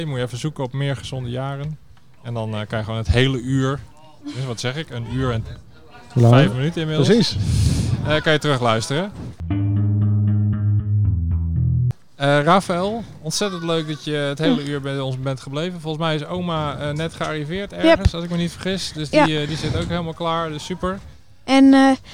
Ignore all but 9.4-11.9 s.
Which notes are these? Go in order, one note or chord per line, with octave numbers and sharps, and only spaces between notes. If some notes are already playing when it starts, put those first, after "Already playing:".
Already playing: E2
G#2 D4
G#2
G#2
G#2
G#2
G#2
E2
E2
B2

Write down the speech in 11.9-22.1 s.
Eh Rafael, ontzettend leuk dat je het hele uur bij ons bent gebleven. Volgens mij is oma eh, net gearriveerd ergens, als ik me niet vergis. Dus die, Ja. eh, die zit ook helemaal klaar, dus super. En,